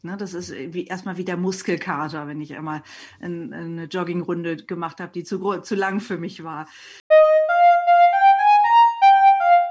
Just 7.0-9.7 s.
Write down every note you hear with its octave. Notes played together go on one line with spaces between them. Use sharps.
D#5
F5
F5
G5
G#5
A#5
G5
F5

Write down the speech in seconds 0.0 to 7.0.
Ne? Das ist wie, erstmal wie der Muskelkater, wenn ich einmal eine Joggingrunde gemacht habe, die zu, zu lang für mich war.